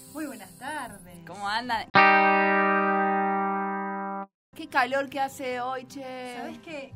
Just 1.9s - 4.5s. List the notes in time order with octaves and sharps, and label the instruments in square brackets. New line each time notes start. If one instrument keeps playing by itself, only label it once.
[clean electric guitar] G3 D#4 G4